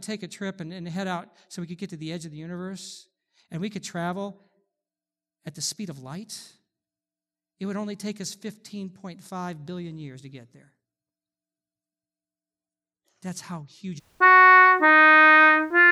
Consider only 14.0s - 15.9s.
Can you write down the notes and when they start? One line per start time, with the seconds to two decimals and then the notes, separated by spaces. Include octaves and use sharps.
14.21 F#4
14.82 D#4
15.73 F4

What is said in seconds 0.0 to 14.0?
to take a trip and, and head out so we could get to the edge of the universe and we could travel at the speed of light, it would only take us 15.5 billion years to get there. That's how huge